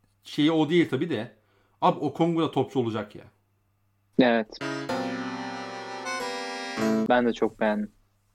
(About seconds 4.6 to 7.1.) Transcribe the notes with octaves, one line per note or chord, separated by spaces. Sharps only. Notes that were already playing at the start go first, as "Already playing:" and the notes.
C#3 D#4 E4
A#2 F#3 G3 B3 C4 F5 A5
C5 F#5
G3 A#3 B4
A2 C#3 E4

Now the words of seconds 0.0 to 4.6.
şeyi o değil tabi de abi o Kongo'da topçu olacak ya. Evet